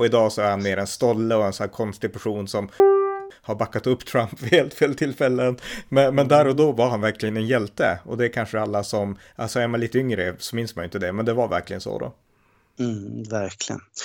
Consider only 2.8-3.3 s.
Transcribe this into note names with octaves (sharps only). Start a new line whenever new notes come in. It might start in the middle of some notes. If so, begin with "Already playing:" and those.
Already playing: G4